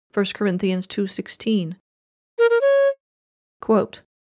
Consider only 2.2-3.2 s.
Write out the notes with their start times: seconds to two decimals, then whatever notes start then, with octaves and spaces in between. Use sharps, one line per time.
2.39 A#4
2.50 A#4
2.61 C#5